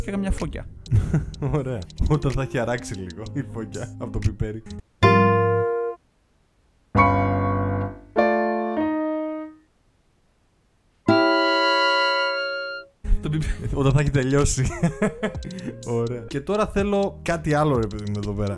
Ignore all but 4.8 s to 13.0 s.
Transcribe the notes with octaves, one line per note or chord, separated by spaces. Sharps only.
G#2 F3 G3 C4 F4 A#4 A6
G1 C#4 F5 B5 C#6 C#7
A3 F4 D5
D#4 D#5
E4 G4 C#5 B5 F6